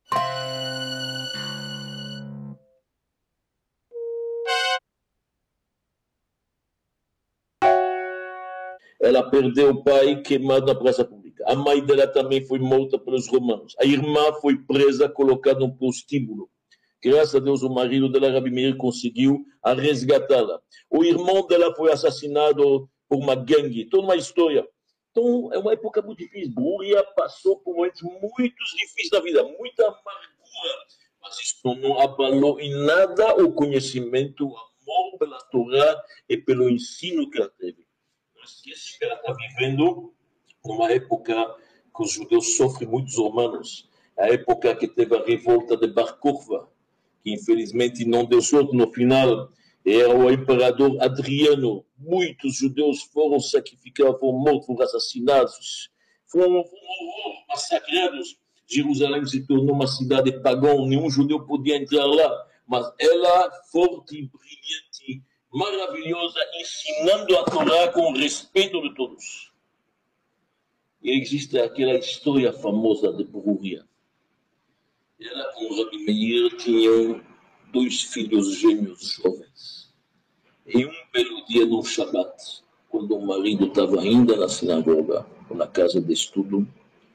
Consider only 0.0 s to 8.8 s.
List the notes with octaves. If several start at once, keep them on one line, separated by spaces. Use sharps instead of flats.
C3 C5 E5 F5 C6 F#6
C#2
A#4
C5 F#5
F#4 C#5 E5 F5 G5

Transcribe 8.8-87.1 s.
Ela perdeu o pai queimado na praça pública. A mãe dela também foi morta pelos romanos. A irmã foi presa, colocada num prostíbulo. Graças a Deus, o marido dela, Rabi Meir, conseguiu resgatá-la. O irmão dela foi assassinado por uma gangue. Toda uma história. Então, é uma época muito difícil. Brúria passou por momentos muito difíceis da vida, muita amargura. Mas isso não abalou em nada o conhecimento, o amor pela Torá e pelo ensino que ela teve esquece que ela está vivendo numa época que os judeus sofrem muitos romanos. A época que teve a revolta de Bar Kokhba, que infelizmente não deu sorte no final, era o imperador Adriano. Muitos judeus foram sacrificados, foram mortos, foram assassinados, foram, foram massacrados. Jerusalém se tornou uma cidade pagã, nenhum judeu podia entrar lá, mas ela, forte brilhante, maravilhosa, ensinando a Torá com respeito de todos. E existe aquela história famosa de Brúria. Ela com Rabi Meir tinham dois filhos gêmeos jovens. E um belo dia no Shabat, quando o marido estava ainda na sinagoga, ou na casa de estudo,